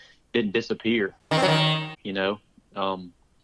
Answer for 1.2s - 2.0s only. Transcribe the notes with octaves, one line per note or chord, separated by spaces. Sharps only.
D#3
C4
F#3
D#3